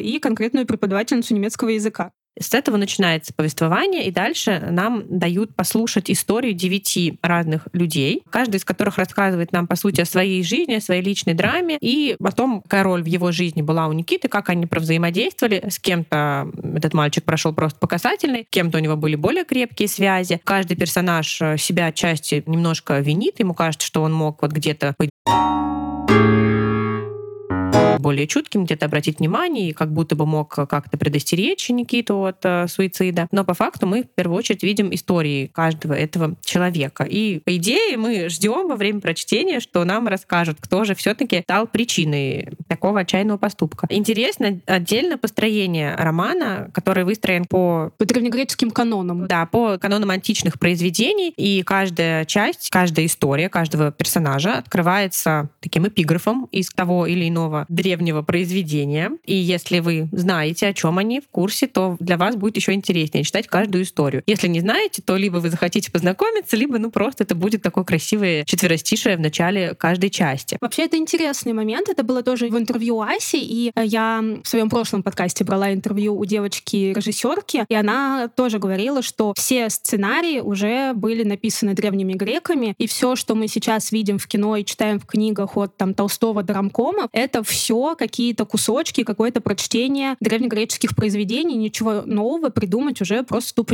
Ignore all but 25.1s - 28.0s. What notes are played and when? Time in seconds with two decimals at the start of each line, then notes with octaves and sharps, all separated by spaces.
25.27 D2 C#4 A#5
26.08 A2 G4 G#4
27.50 F#2
27.73 B2 D#3 E3 G#3 B3